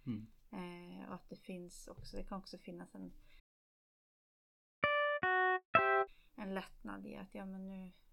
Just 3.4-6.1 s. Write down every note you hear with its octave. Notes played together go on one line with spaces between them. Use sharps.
D5
F#4
G4 C5 E5